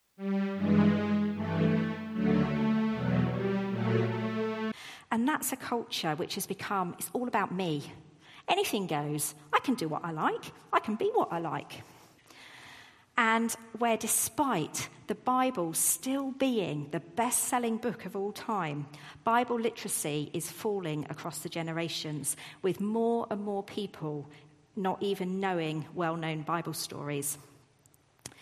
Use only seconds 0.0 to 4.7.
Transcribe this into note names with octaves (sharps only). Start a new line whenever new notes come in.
G3
G2 E3 G#3
G2 E3 A3
D#2 D3 F#3 A3
E2 B2 F#3
G3
A#2 F#3 A3
A3